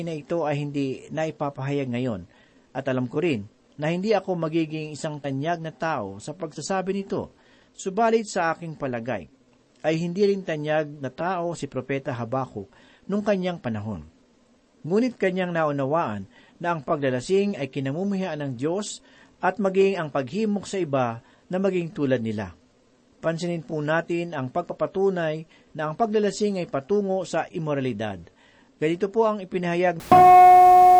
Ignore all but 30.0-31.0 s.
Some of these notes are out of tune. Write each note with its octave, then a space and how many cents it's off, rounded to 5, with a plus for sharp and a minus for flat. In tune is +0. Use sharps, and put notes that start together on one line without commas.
F#4 -30